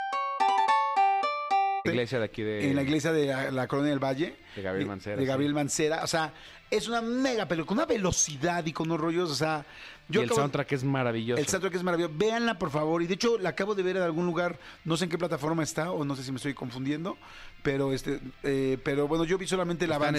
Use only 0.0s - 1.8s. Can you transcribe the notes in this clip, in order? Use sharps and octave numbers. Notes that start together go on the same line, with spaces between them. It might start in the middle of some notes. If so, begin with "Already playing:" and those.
Already playing: G5
C#5
G4 A5
B5
A5
C#5 A5
G4
D5
G4